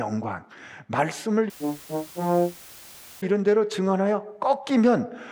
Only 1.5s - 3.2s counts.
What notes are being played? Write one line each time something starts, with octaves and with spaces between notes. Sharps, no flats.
D3
D#3
F3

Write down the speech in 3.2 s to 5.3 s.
이룬 대로 증언하여 꺾이면